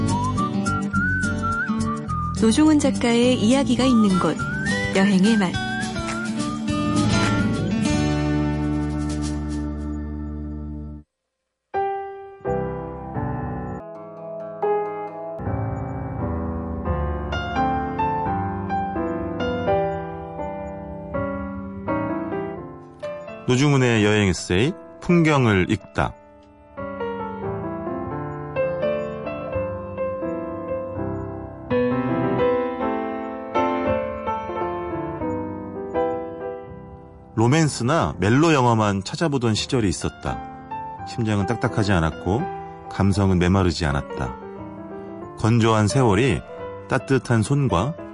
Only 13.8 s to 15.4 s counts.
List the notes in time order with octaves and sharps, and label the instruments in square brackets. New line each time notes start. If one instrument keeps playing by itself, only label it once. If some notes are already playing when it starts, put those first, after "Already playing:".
Already playing: [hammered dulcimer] E3 G#3
G#2
E3
G#2
[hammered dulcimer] G#3 [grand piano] G#4
[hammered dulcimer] G#2
E3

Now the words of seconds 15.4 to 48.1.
노중훈의 여행 에세이 풍경을 읽다. 로맨스나 멜로 영화만 찾아보던 시절이 있었다. 심장은 딱딱하지 않았고 감성은 메마르지 않았다. 건조한 세월이 따뜻한 손과